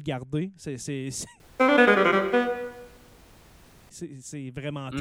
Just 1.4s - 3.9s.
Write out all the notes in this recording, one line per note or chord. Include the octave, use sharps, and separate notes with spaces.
C4
D4
B3
G#3
G3
F3
G3
B3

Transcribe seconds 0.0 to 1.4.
garder. C'est